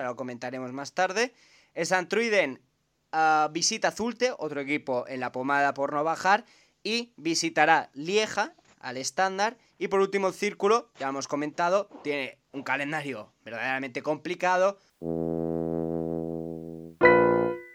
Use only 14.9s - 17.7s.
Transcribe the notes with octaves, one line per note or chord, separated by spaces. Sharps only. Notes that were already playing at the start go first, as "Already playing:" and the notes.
E2
A#1 F4 B4 B6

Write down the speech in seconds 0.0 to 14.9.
ahora lo comentaremos más tarde. El Santruiden visita Zulte, otro equipo en la pomada por no bajar, y visitará Lieja al estándar. Y por último el Círculo, ya hemos comentado, tiene un calendario verdaderamente complicado